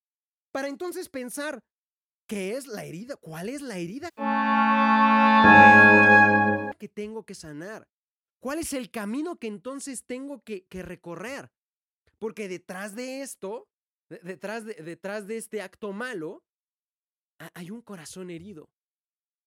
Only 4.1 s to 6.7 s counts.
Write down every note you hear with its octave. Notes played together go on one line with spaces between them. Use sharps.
A3 C#4
G#2 G#5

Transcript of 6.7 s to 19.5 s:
que tengo que sanar? ¿Cuál es el camino que entonces tengo que, recorrer? Porque detrás de esto, detrás de, detrás de este acto malo, hay un corazón herido.